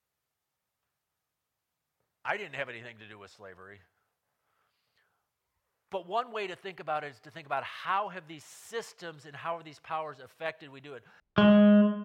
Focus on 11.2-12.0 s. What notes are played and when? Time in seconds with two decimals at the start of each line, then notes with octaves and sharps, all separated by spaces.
11.38 G#3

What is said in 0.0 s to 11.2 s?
I didn't have anything to do with slavery. But one way to think about it is to think about how have these systems and how are these powers affected we do it.